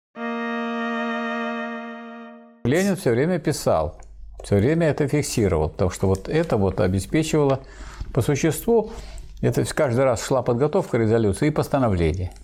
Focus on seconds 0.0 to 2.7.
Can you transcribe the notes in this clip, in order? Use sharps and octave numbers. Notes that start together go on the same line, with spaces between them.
A#3 D#5